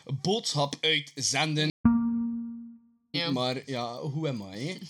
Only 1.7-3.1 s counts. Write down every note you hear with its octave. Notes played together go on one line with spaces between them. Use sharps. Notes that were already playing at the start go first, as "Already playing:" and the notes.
A#3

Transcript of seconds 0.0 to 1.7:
boodschap uitzenden.